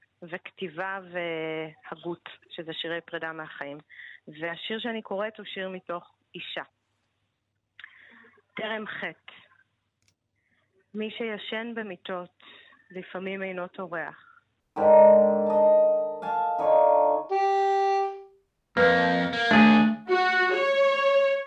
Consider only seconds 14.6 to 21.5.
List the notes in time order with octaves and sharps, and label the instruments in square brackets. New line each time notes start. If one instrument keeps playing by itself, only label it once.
[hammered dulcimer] G#2 D3 D#3
D#5 A5
F5 G#5 A5
D3 D#4 F4 C#5
[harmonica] G4
[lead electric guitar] F2 [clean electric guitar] A#3 [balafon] B4
[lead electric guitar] A#3
[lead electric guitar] D#2 [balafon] A3 [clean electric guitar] D4 G#4
[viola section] F#4
C#5